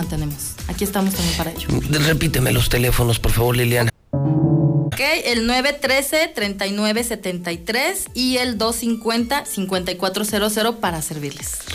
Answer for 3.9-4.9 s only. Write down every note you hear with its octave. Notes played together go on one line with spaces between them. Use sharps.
C#3
D#3
E3
D3
D#3
C#3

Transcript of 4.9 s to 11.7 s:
Ok, el 913-3973 y el 250-5400 para servirles.